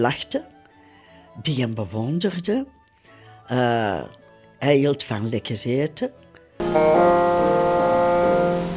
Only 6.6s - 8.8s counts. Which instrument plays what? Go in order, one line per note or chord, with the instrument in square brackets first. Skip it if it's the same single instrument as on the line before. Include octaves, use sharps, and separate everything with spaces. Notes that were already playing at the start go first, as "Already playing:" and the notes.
Already playing: [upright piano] A#2 F3 G#3
[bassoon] D#3
[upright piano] G#2 G3 C#4 F4 [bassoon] F3
[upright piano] G2 D#3 A#3 D#4
A#1 A#2 G#3 C#4
F1 F2 D#3 G3 A#3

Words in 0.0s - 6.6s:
lachten die hem bewonderde. Uh, hij hield van lekker eten.